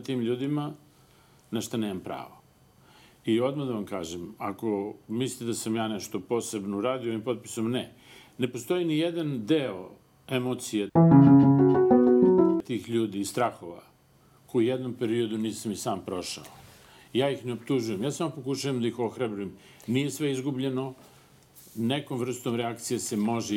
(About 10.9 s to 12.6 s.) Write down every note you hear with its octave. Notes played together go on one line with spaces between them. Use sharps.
E3
C#3
C#3
C#3
F#4
F#4
B3
F#4
F#3
E4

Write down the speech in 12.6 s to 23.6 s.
tih ljudi i strahova koji u jednom periodu nisam i sam prošao. Ja ih ne optužujem, ja samo pokušavam da ih ohrabrim. Nije sve izgubljeno, nekom vrstom reakcije se može